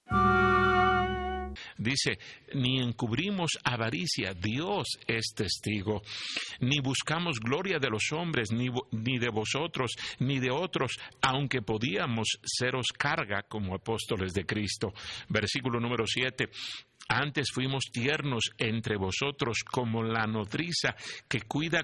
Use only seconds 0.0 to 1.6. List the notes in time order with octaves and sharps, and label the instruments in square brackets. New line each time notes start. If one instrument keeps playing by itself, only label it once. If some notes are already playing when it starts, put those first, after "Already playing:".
[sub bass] C#2 [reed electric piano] A2 G3 [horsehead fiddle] F#4 F#5 [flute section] D6 F6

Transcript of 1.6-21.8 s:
dice, ni encubrimos avaricia. Dios es testigo ni buscamos gloria de los hombres, ni, ni, de vosotros, ni de otros, aunque podíamos seros carga como apóstoles de Cristo. Versículo número 7. Antes fuimos tiernos entre vosotros como la nodriza que cuida